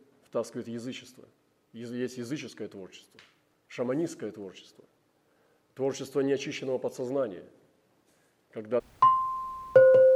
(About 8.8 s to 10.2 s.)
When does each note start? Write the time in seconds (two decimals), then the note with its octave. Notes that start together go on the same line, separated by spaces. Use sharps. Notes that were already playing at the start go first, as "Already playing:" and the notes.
9.02 C6
9.76 C5
9.94 C5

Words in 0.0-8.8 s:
втаскивает язычество. Есть языческое творчество, шаманистское творчество, творчество неочищенного подсознания– когда